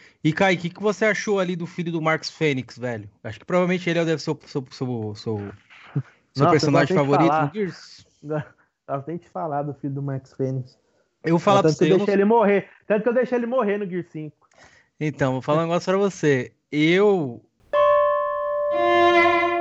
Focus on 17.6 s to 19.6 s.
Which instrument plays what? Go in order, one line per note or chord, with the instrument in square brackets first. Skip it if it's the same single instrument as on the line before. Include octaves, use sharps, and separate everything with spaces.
[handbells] D5 C6 C#6
[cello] F4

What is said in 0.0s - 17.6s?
E Kai, o que, que você achou ali do filho do Marcos Fênix, velho? Acho que provavelmente ele deve ser o seu, seu, seu, seu Nossa, personagem favorito no Gears. Eu tenho que falar do filho do Max Fênix. Eu vou falar pra tanto que você, eu eu não deixei ele morrer. Tanto que eu deixei ele morrer no Gear 5. Então, vou falar um negócio pra você. Eu